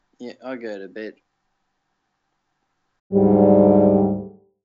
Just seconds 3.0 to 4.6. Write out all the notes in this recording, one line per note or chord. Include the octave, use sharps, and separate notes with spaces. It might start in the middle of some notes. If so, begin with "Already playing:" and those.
D2 G#2 F#3 G3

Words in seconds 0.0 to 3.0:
Yeah, I go to bed.